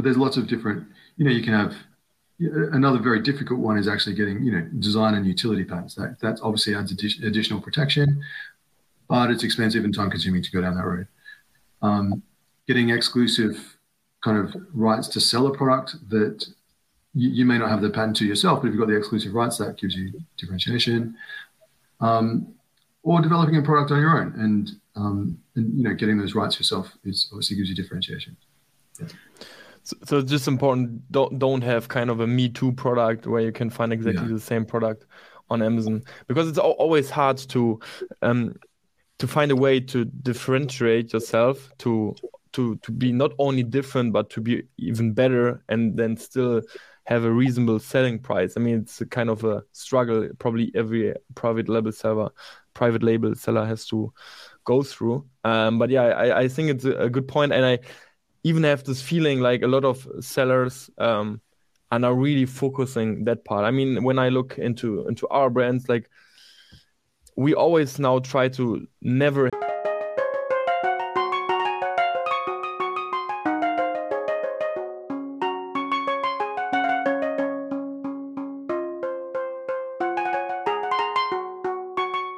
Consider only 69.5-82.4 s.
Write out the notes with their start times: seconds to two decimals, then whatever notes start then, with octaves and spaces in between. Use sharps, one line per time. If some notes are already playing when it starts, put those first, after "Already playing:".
69.53 G#4
69.62 F5
69.68 D#5
69.85 G#4 D#5
70.01 D#5
70.17 C5 C#5
70.34 C#5
70.51 C5
70.67 F5
70.83 F#4 F#5
71.00 A#5
71.16 F#4 C6
71.32 C#6
71.49 F#4 A#5
71.60 A#5
71.65 G#5
71.82 C#5 F#5
71.98 F5
72.15 C5
72.26 D#6
72.31 C#6
72.47 F#4 D#6
72.63 D#6
72.80 F#4 C#6
72.96 D#6
73.12 F#4 C6
73.29 G#5
73.46 D#4 F#5
73.62 F5
73.78 C5 F5
73.95 D#5
74.11 G#4 C#5
74.28 D#5
74.43 C5 C#5
74.61 D#5
74.76 F#4
75.10 C#4
75.42 F#4 A#5
75.75 C#4 C#6
75.92 C#6
76.07 C#5 C#6
76.24 C6
76.40 G#4 G#5
76.57 F#5
76.73 C#4 F#5
76.84 F5
76.89 F#5
77.06 C#4 C#5
77.22 D#5
77.38 C#4 C#5
77.71 C#4
78.04 C#4
78.37 C#4
78.69 F4 D#5
79.03 C5
79.35 C5
79.69 C5
80.00 F4 F#5
80.17 G#5
80.25 F#5
80.33 C#5 G#5
80.49 F#5
80.66 G#4 A#5
80.83 F#5
80.91 C6
80.99 G#4 A#5
81.16 C6
81.32 F#4
81.65 F#4
81.97 F#4 C#6
82.14 C#6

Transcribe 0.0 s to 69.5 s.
there's lots of different. You know, you can have another very difficult one is actually getting you know design and utility patents. That that obviously adds addi- additional protection, but it's expensive and time consuming to go down that road. Um, getting exclusive kind of rights to sell a product that you, you may not have the patent to yourself, but if you've got the exclusive rights, that gives you differentiation. Um, or developing a product on your own and, um, and you know getting those rights yourself is obviously gives you differentiation. So, so it's just important don't don't have kind of a me too product where you can find exactly Yeah. the same product on Amazon because it's always hard to um to find a way to differentiate yourself to to to be not only different but to be even better and then still have a reasonable selling price. I mean it's a kind of a struggle probably every private label seller private label seller has to go through. Um, but yeah, I, I think it's a, a good point and I even have this feeling like a lot of sellers um, are now really focusing that part. I mean, when I look into into our brands, like we always now try to never